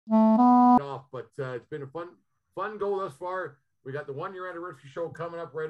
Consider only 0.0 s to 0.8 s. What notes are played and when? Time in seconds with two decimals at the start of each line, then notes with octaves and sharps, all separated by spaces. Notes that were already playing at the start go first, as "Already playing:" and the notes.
0.10 A3
0.38 B3